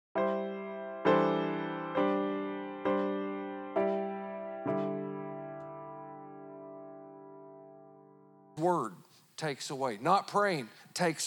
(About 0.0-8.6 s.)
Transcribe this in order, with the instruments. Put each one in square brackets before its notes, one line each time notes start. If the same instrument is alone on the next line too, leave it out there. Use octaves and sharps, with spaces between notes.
[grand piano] G3 E4 C5
E3 G3 D4 A4 C5
G3 D4 C5
G3 D4 C5
G3 E4 G4 D5
D3 G3 E4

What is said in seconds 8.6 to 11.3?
Word takes away. Not praying takes